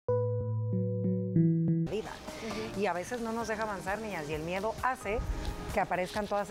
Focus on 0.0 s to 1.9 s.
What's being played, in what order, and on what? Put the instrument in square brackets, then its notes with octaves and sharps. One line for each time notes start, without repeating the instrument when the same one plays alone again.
[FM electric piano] A2 B4
A2
F#3
F#3
E3
E3